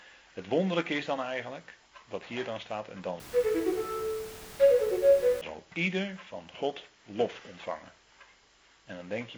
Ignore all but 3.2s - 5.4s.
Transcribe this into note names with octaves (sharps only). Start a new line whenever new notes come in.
B4
A4
E4
F#4
A4
C#5
B4
A4
F#4
C#5
B4